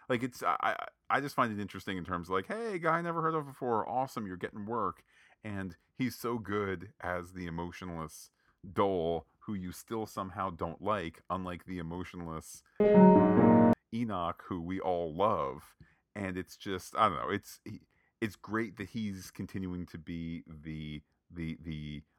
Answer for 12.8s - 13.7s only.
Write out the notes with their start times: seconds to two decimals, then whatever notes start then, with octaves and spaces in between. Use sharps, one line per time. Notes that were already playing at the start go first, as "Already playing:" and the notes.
Already playing: G#3
12.94 F#3
13.15 G#2
13.37 A#2